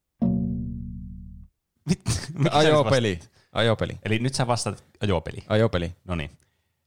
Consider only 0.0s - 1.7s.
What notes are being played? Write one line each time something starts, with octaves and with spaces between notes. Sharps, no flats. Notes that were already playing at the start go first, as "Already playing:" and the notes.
D1 B2 F#3 A#3